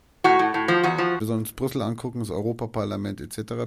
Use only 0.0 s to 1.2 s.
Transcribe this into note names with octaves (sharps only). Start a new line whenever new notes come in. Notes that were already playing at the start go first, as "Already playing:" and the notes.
A2 F#4
A2
A2
F3
E2 F#4
F3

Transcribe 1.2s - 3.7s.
Wir sollen uns Brüssel angucken, das Europaparlament etc.